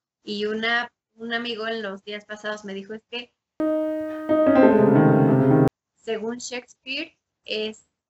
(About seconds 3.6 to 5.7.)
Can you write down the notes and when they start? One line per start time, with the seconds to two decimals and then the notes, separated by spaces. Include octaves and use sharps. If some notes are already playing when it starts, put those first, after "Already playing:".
Already playing: D#4
4.29 D#4
4.46 C#4
4.55 C4
4.63 A3
4.70 G#3
4.79 C3
4.87 C#3
4.95 D#3
5.11 C#3
5.28 C3
5.39 C#3
5.51 D#3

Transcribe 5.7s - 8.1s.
según Shakespeare es